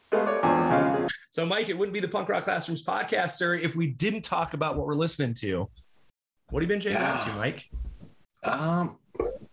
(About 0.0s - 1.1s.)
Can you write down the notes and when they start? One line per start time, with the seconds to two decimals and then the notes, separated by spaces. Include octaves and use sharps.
0.12 G#3 A3 B3 F5
0.26 C#5 D5 D6
0.43 G#1 E2 F3 D4 G#5
0.70 D#2 C#3 G#3 F4 F5 C#6
0.94 F2 G#4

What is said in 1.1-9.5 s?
So, Mike, it wouldn't be the Punk Rock Classrooms podcast, sir, if we didn't talk about what we're listening to. What have you been jamming Yeah. into, Mike? Um,